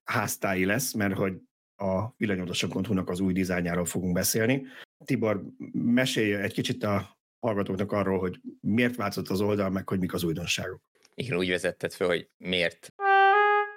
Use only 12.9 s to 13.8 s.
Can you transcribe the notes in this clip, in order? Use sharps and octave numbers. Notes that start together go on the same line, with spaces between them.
G4
G#4